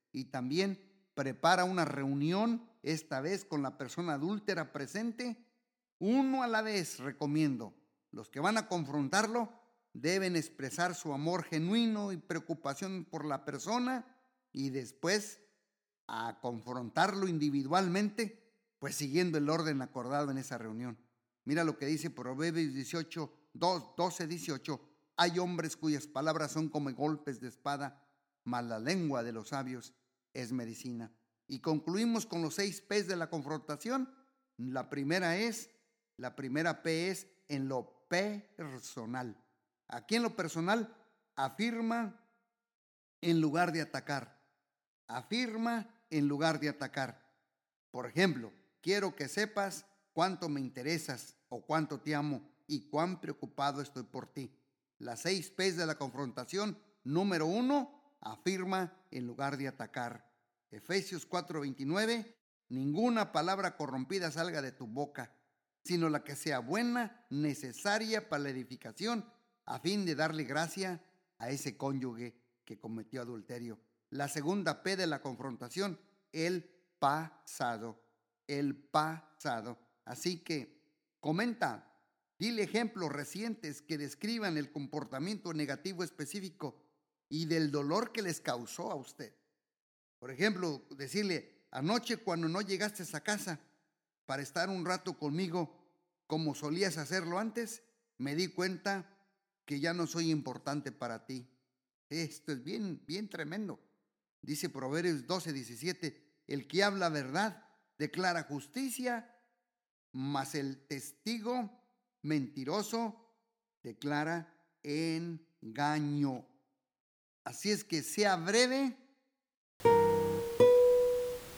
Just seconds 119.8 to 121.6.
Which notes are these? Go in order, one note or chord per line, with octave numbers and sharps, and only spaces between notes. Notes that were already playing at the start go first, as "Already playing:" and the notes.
G2 E3 A#4
B4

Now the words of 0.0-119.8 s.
Y también prepara una reunión, esta vez con la persona adúltera presente, uno a la vez recomiendo. Los que van a confrontarlo deben expresar su amor genuino y preocupación por la persona y después a confrontarlo individualmente, pues siguiendo el orden acordado en esa reunión. Mira lo que dice Proverbios 18, 2, 12, 18. Hay hombres cuyas palabras son como golpes de espada, mas la lengua de los sabios es medicina. Y concluimos con los seis P's de la confrontación. La primera es la primera P es en lo personal. Aquí en lo personal afirma en lugar de atacar. Afirma en lugar de atacar. Por ejemplo, quiero que sepas cuánto me interesas o cuánto te amo y cuán preocupado estoy por ti. Las seis P's de la confrontación. Número uno, afirma en lugar de atacar. Efesios 4:29, ninguna palabra corrompida salga de tu boca sino la que sea buena, necesaria para la edificación, a fin de darle gracia a ese cónyuge que cometió adulterio. La segunda P de la confrontación, el pasado, el pasado. Así que comenta, dile ejemplos recientes que describan el comportamiento negativo específico y del dolor que les causó a usted. Por ejemplo, decirle, anoche cuando no llegaste a casa, para estar un rato conmigo como solías hacerlo antes, me di cuenta que ya no soy importante para ti. Esto es bien, bien tremendo. Dice Proverbios 12, 17, el que habla verdad declara justicia, mas el testigo mentiroso declara engaño. Así es que sea breve,